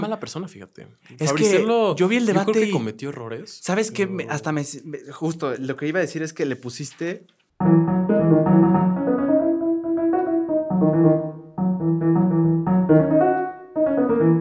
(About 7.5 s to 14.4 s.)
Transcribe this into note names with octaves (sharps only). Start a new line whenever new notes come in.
F#3
E3
F#3
G#3
E3
D#3
F#3
E3
F#3
F#3
C#4
B3
C#4
D#4
E4
E4
E4
E4
F#4
E4
D#4
F#3
D#3
E3
D#3
F#3
E3
E3
F#3
E3
E3
F#3
D#3
C#4
D#4
F#4
D#4
C#4
B3
A#3
E3